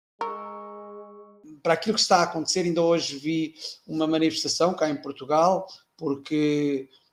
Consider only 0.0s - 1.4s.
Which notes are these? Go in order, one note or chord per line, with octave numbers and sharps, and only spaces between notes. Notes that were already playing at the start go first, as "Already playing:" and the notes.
G#3 A#4 C#6 E6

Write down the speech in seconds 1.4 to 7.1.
para aquilo que está a acontecer. Ainda hoje vi uma manifestação cá em Portugal, porque